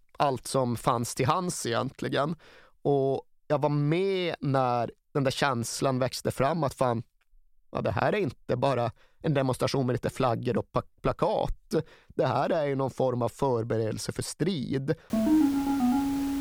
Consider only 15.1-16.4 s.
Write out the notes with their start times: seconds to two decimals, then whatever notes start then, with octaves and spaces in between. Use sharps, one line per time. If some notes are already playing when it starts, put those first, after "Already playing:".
15.13 A3
15.26 D#4
15.41 C#4
15.54 C#4
15.67 C#4
15.80 B3
15.92 C#4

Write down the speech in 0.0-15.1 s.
allt som fanns till hands egentligen. Och jag var med när den där känslan växte fram att fan, ja, det här är inte bara en demonstration med lite flaggor och plakat. Det här är ju någon form av förberedelse för strid.